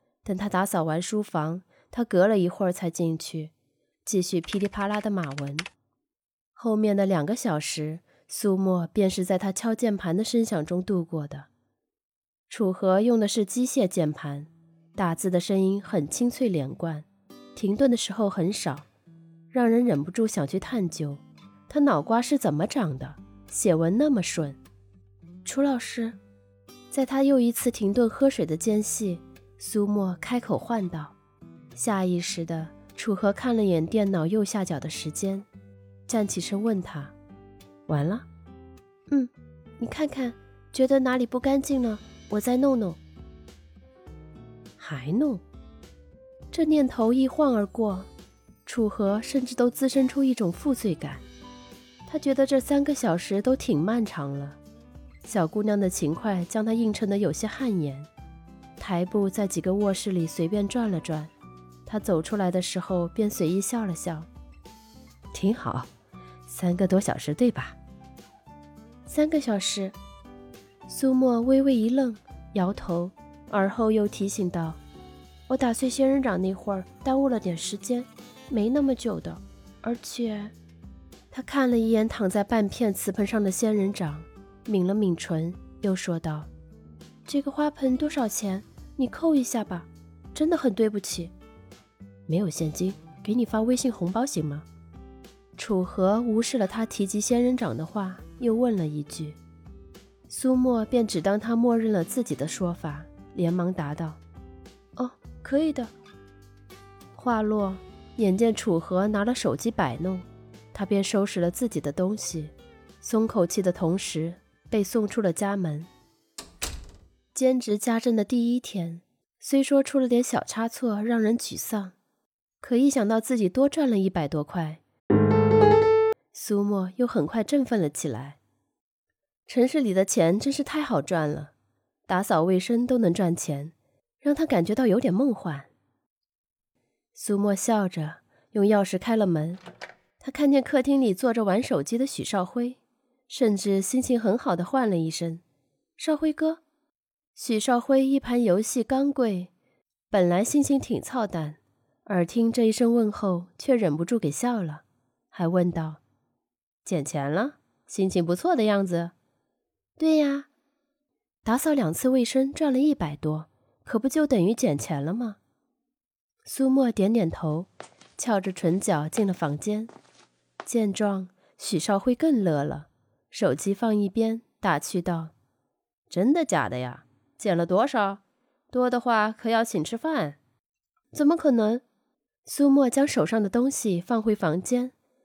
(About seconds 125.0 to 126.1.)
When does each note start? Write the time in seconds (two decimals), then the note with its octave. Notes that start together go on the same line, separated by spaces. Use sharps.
125.10 G#2 D#3 A3
125.31 A4
125.51 A4
125.61 G#4
125.71 A4
125.82 A4